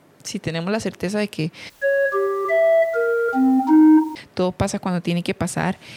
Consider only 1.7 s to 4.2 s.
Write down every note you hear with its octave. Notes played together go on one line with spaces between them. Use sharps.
C#5
G4
E5
A#4
C4
D#4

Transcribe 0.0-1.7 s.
si tenemos la certeza de que